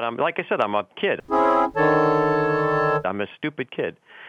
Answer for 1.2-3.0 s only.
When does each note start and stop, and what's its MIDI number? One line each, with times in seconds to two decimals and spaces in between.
1.31 1.65 60
1.31 1.65 61
1.31 1.65 64
1.31 1.65 68
1.76 2.96 50
1.76 2.96 51
1.76 2.96 69
1.76 2.96 73
1.76 2.96 81